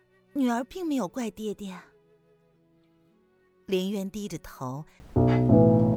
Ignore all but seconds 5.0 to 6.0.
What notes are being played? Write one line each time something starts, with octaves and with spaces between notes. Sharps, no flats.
B1
A2 E3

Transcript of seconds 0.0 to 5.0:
女儿并没有怪爹爹。林渊低着头，